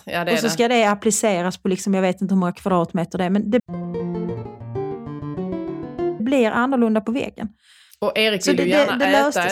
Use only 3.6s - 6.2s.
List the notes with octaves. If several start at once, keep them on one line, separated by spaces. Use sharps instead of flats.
F3
C5
A#3
A#4
F3
A3 A4
A#2 A#4
A4
A#2 G#4
A#2
D3 G4
A#3
D3
D3
F#3 F#4
E4
D3 F#4
B3
D#3 F4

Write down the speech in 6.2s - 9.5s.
blir annorlunda på väggen. Och Erik Så vill det- ju det- gärna det äta löste sig.